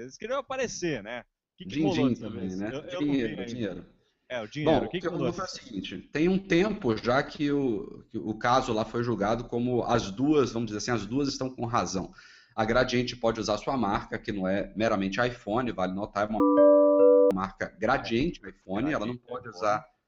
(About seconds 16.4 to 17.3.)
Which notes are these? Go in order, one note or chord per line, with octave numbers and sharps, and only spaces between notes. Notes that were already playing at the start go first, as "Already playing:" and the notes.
Already playing: D4 B4 B5 D6
D5
B4